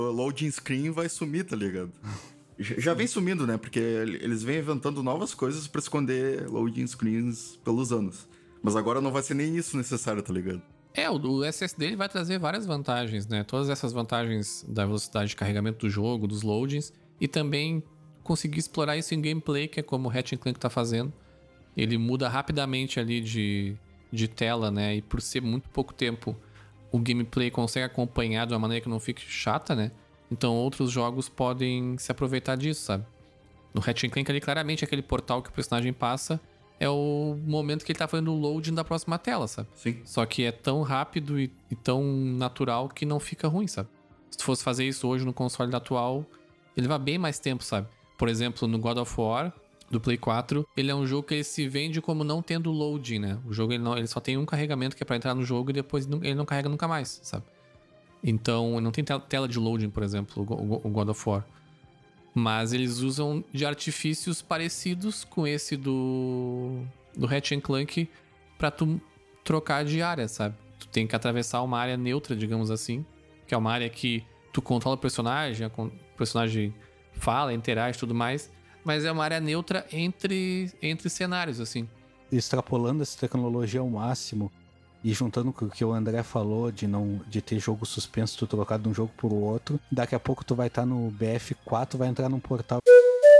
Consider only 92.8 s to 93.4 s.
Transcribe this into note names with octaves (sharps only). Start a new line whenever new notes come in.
B4
D5